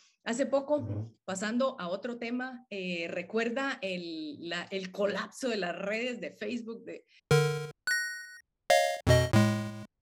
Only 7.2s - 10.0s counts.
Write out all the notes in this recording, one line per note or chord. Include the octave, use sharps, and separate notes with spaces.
D3 A#4
F#6 A#6
C#5 D#5 F5
F2 B2 D#5
A2 G#3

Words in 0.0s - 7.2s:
Hace poco, pasando a otro tema, eh, recuerda el, el, colapso de las redes de Facebook, de,